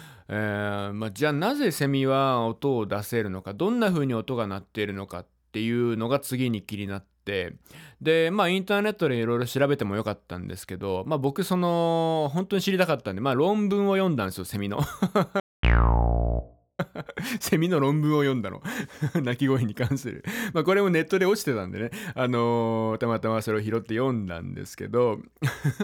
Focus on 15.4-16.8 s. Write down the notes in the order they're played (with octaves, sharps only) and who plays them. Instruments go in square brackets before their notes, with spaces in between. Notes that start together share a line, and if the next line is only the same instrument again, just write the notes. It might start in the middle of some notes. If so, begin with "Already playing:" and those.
[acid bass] A#1